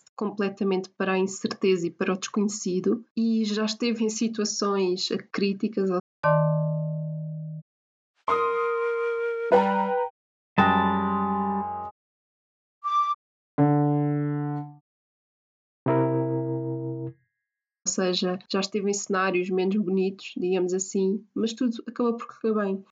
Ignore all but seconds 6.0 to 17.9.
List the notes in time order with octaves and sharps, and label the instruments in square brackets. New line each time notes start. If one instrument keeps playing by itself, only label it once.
[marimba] D#3 D5 A5 C6 D6
[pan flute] A#4 [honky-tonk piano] C6 D#6
[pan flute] G3 [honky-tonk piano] B4 G5 A#5
[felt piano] F#2 G5 A#6 [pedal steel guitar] G3 A5 [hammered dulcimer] G#3
[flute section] D6
[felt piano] D3
[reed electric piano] C3 E4 A#4